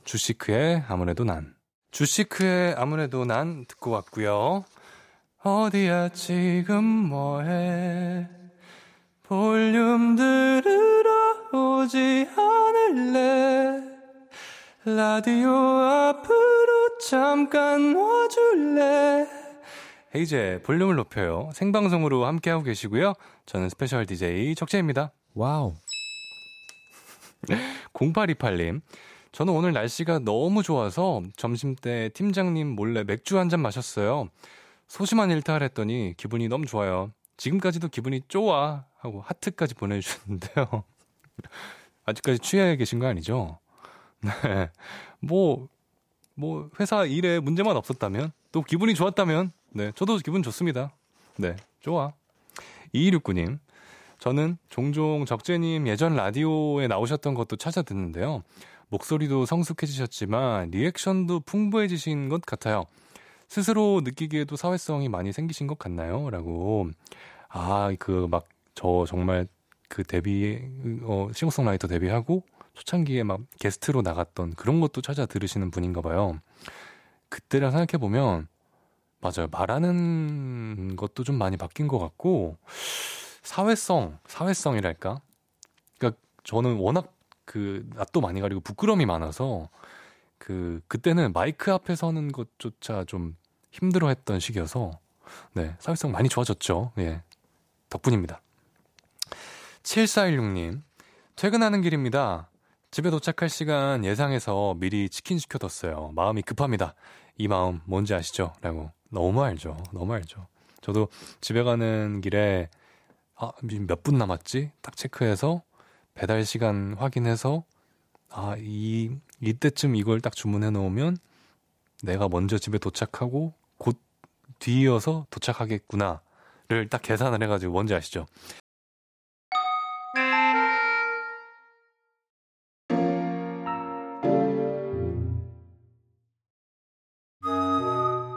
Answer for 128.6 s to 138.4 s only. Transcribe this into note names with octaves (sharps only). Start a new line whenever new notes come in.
F#5 D#6
C4 G#6 D7 E7
A5
A#4
F3 A#3 C#4
A#5 E6
C#3 G3 A#3 A4 F5
F2 A#2
F#2 D#6
B2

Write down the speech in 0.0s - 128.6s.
주시크의 아무래도 난. 주시크의 아무래도 난 듣고 왔고요. 어디야 지금 뭐해 볼륨 들으러 오지 않을래 라디오 앞으로 잠깐 와줄래 헤이즈의 볼륨을 높여요. 생방송으로 함께하고 계시고요. 저는 스페셜 DJ 적재입니다. Wow. 0828님. 저는 오늘 날씨가 너무 좋아서 점심 때 팀장님 몰래 맥주 한 잔 마셨어요. 소심한 일탈 했더니 기분이 너무 좋아요. 지금까지도 기분이 좋아 하고 하트까지 보내주셨는데요. 아직까지 취해 계신 거 아니죠? 네. 뭐, 뭐, 회사 일에 문제만 없었다면, 또 기분이 좋았다면, 네, 저도 기분 좋습니다. 네, 좋아. 2269님, 저는 종종 적재님 예전 라디오에 나오셨던 것도 찾아 듣는데요. 목소리도 성숙해지셨지만 리액션도 풍부해지신 것 같아요. 스스로 느끼기에도 사회성이 많이 생기신 것 같나요? 라고. 아, 그, 막, 저 정말 그 데뷔, 어, 싱어송라이터 데뷔하고 초창기에 막 게스트로 나갔던 그런 것도 찾아 들으시는 분인가 봐요. 그때랑 생각해보면 맞아요. 말하는 것도 좀 많이 바뀐 것 같고, 사회성, 사회성이랄까? 그니까 저는 워낙 그, 낯도 많이 가리고 부끄럼이 많아서, 그, 그때는 마이크 앞에 서는 것조차 좀 힘들어 했던 시기여서, 네, 사회성 많이 좋아졌죠. 예. 덕분입니다. 7416님, 퇴근하는 길입니다. 집에 도착할 시간 예상해서 미리 치킨 시켜뒀어요. 마음이 급합니다. 이 마음 뭔지 아시죠? 라고. 너무 알죠. 너무 알죠. 저도 집에 가는 길에 아, 몇 분 남았지? 딱 체크해서 배달 시간 확인해서 아, 이 이때쯤 이걸 딱 주문해 놓으면 내가 먼저 집에 도착하고 곧 뒤이어서 도착하겠구나를 딱 계산을 해 가지고 뭔지 아시죠?